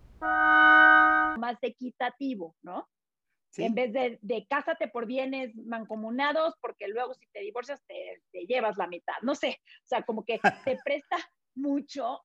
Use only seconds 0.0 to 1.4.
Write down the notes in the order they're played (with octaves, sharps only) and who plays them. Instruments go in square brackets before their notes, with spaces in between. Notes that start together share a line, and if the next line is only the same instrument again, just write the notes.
[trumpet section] D#4 F#5